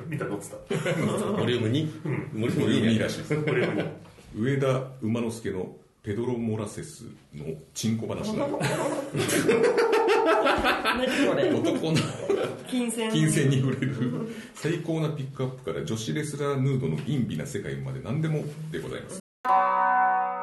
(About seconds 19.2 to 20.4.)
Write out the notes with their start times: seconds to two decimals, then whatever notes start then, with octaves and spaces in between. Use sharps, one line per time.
19.45 F#3 B3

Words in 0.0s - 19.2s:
見たのってた ボリューム2、ボリュームボリューム2 2らしいですこれも 上田馬之助のペドロ・モラセスのチンコ話なの何これ？男の金銭。金銭に触れる。最高なピックアップから女子レスラーヌードの陰微な世界まで何でもでございます。